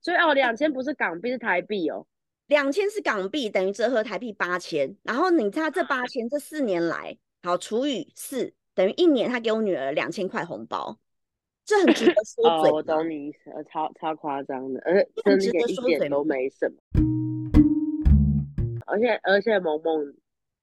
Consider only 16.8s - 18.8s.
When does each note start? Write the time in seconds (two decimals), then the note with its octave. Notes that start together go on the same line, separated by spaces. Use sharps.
16.95 B2 D#4
17.54 D4 D#4
18.05 D2 G#3
18.58 A#2